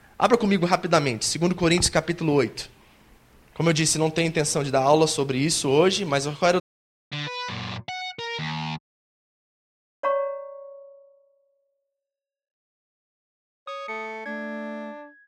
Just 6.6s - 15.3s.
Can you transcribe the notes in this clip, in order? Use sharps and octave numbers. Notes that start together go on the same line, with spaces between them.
D3
B4
F#2 A#2
F#5
A#4
D#2
C#5 D5 F5 A#5 C#6
C#5 D#6
A3 C#7
A3 D4 G#6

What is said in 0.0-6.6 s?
Abra comigo rapidamente, 2 Coríntios capítulo 8. Como eu disse, não tenho intenção de dar aula sobre isso hoje, mas eu quero